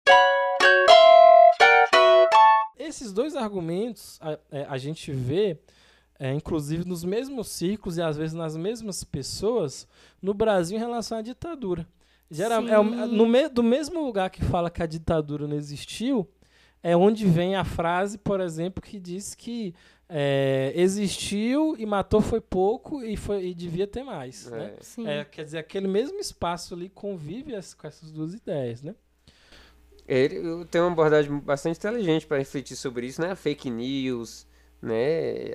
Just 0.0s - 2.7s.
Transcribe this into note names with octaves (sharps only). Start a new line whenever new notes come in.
C#5 F#5 B5
F#4 C#5 G6
E5 F5 C6
A#4 D5 F#5 G5
F#4 B4 E5
A5 C#6